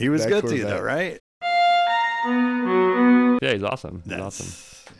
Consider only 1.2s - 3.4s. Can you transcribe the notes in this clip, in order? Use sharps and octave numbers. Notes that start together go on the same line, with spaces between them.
F5
A#5
B3
F#3
B3